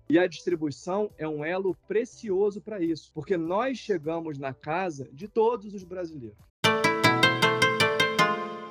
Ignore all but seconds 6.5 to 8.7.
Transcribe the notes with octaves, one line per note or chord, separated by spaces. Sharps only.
A3 D5
E4
B2 E4
C5
A3 C5
C5
A3 D5
C5
G#3 F4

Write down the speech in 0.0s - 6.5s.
E a distribuição é um elo precioso para isso, porque nós chegamos na casa de todos os brasileiros.